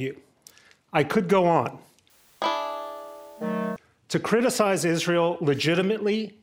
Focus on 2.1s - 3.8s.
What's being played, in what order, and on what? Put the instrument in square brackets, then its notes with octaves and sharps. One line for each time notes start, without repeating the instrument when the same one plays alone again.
[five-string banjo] D4 E4 G#4
[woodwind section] D#3 F#3 A3